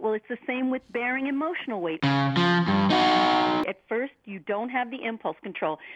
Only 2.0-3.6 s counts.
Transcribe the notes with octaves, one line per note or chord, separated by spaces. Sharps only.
C#3
F3
G2
D#4 F#4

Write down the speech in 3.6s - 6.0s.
At first you don't have the impulse control.